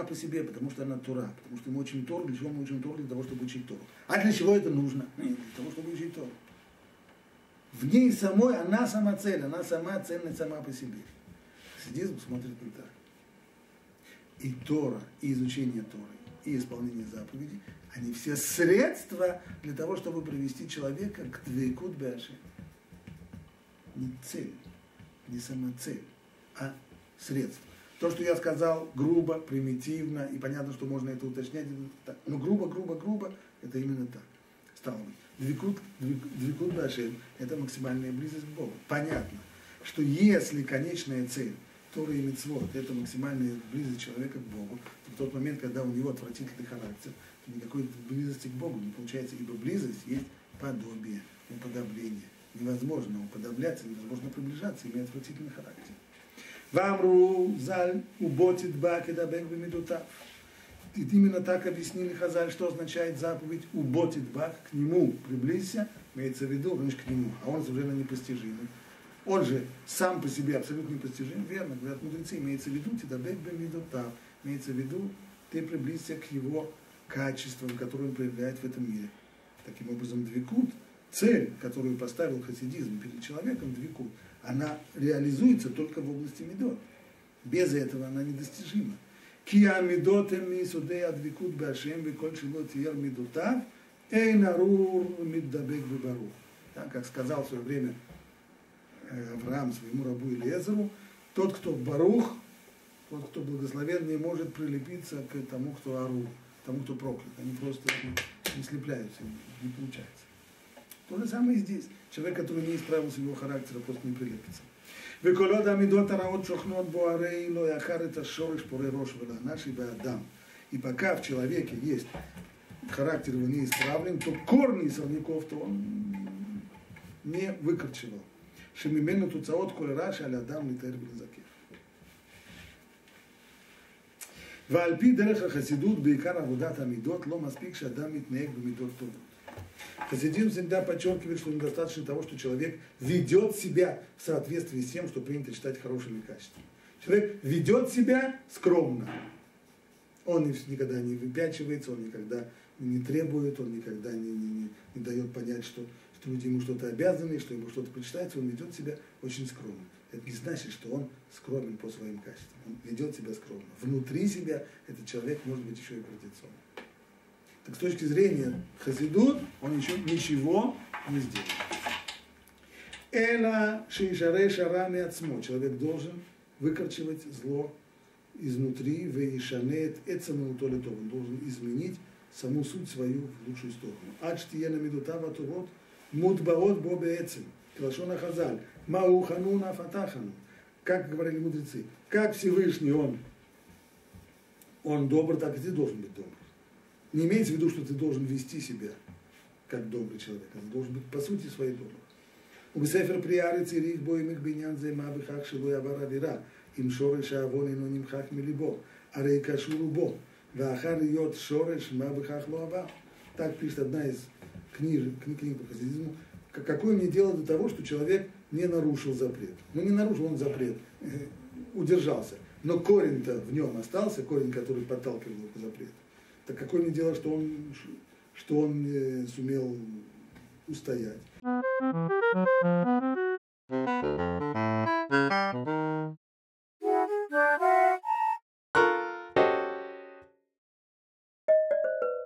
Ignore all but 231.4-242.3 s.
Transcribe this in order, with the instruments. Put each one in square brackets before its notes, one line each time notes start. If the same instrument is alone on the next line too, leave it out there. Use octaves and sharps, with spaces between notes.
[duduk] B3
C5
C4
E3
G4
A#4
F#3
C5
F3
B3
C4
F#4
[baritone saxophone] C3
B3
D2
F2
D3
A2
E4
C#3
G3
B2
D#3
[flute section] E4 F#4 G#4 F#5
G#4
D4 G6
F4 F#4 E5 F#5
A5 A#5
[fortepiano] F4 A4 A#4 C#6 F#6
C#4 F#4 G4 A4 C5 D#5
[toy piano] D#5
D5
C5
B4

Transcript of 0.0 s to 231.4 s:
по себе, потому что она Тора, потому что мы учим Тору, для чего мы учим Тору? Для того, чтобы учить Тору. А для чего это нужно? Для того, чтобы учить Тору. В ней самой она сама цель, она сама ценность сама по себе. Хасидизм смотрит не так. И Тора, и изучение Торы, и исполнение заповедей, они все средства для того, чтобы привести человека к двейкут бяши. Не цель, не сама цель, а средство. То, что я сказал грубо, примитивно, и понятно, что можно это уточнять, но грубо, грубо, грубо, это именно так. Стало быть, двикут, двикут Башем– это максимальная близость к Богу. Понятно, что если конечная цель Тора и Мицвод– это максимальная близость человека к Богу, в тот момент, когда у него отвратительный характер, то никакой близости к Богу не получается, ибо близость есть подобие, уподобление. Невозможно уподобляться, невозможно приближаться, имея отвратительный характер. Вамру заль уботит бак и дабек бемидутав. И именно так объяснили Хазаль, что означает заповедь уботит бак, к нему приблизься, имеется в виду, значит, к нему, а он совершенно непостижимый. Он же сам по себе абсолютно непостижим, верно, говорят мудрецы, имеется в виду тидабек бемидутав, имеется в виду, ты приблизься к его качествам, которые он проявляет в этом мире. Таким образом, двикут, цель, которую поставил хасидизм перед человеком, двикут, она реализуется только в области медот. Без этого она недостижима. Кия медотем мисудей адвикут башем беколь шилот ер медотав, эй нарур миддабек. Так, как сказал в свое время Авраам своему рабу Илезеру, тот, кто барух, тот, кто благословен, не может прилепиться к тому, кто ару, тому, кто проклят. Они просто не слепляются, не получается. То же самое и здесь. Человек, который не исправился его характера, просто не прилепится. וכל амидот араот шохнот буарей ло яхар это шориш поре рош наши беадам. И пока в человеке есть характер его не исправлен, то корни сорняков то он не выкорчевал. Шемимену туцаот коль раши аля адам литер ולזקף. ועל פי דרך החסידות, בעיקר עבודת המידות, לא מספיק שאדם מתנהג במידות טובות. Хасидизм всегда подчеркивает, что недостаточно того, что человек ведет себя в соответствии с тем, что принято считать хорошими качествами. Человек ведет себя скромно. Он никогда не выпячивается, он никогда не требует, он никогда не, не, не, не дает понять, что, что люди ему что-то обязаны, что ему что-то причитается, он ведет себя очень скромно. Это не значит, что он скромен по своим качествам. Он ведет себя скромно. Внутри себя этот человек может быть еще и гордецом. Так с точки зрения Хасидут, он еще ничего не сделал. Эла шейшаре шарами отсмо. Человек должен выкорчевать зло изнутри, вейшанет эцаму толитов. Он должен изменить саму суть свою в лучшую сторону. Ачтиена медутава турот мудбаот бобе эцем. Клашона хазаль. Маухануна фатахану. Как говорили мудрецы. Как Всевышний он, он добр, так и ты должен быть добр. Не имеется в виду, что ты должен вести себя как добрый человек. Ты должен быть по сути своей добрый. ובספר פרי הארץ צריך בו עמק בעניין זה מה בכך שלא יעבר עבירה, אם שורש העוון אינו נמחק מליבו, הרי קשור הוא בו, ואחר להיות שורש, מה בכך לא עבר. так пишет одна из книг, книг по хасидизму. Какое мне дело до того, что человек не нарушил запрет? Ну, не нарушил он запрет, удержался. Но корень-то в нем остался, корень, который подталкивал его к запрету. Так какое мне дело, что он, что он не сумел устоять.